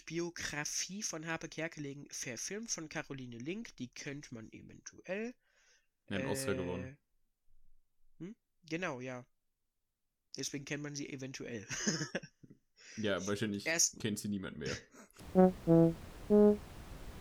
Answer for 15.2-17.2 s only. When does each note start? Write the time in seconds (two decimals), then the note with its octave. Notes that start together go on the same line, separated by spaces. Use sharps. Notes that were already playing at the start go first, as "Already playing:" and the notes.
15.36 F#3
15.68 E3
16.30 G#3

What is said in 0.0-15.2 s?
Biografie von Harpe Kerkeling, verfilmt von Caroline Link. Die kennt man eventuell. Ja, einen Oscar Äh, gewonnen. Hm? Genau, ja. Deswegen kennt man sie eventuell. Ja, wahrscheinlich erst- kennt sie niemand mehr.